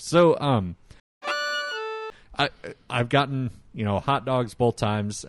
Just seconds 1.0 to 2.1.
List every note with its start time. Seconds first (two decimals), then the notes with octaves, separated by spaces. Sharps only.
1.23 D5 F#6
1.74 A4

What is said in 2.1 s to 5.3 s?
I I've gotten, you know, hot dogs both times.